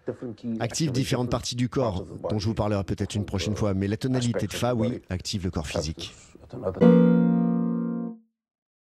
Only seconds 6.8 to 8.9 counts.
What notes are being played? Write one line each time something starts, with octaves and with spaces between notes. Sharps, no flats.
F3 A#3 C#4 B4